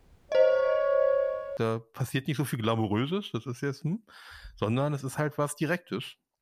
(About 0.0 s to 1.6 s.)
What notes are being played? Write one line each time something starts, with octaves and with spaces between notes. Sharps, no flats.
C5 C#5 D#5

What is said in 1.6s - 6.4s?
Da passiert nicht so viel Glamouröses, das ist jetzt, hm, sondern es ist halt was Direktes.